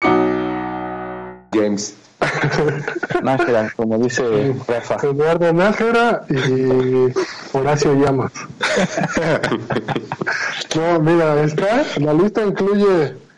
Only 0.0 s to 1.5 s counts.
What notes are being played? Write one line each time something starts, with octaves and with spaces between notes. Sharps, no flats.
B1 F#3 D#4 F#4 D6 C#7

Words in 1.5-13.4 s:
James. Nájera, como dice Rafa. Eduardo Nájera y Horacio Llamas. No, mira, está, la lista incluye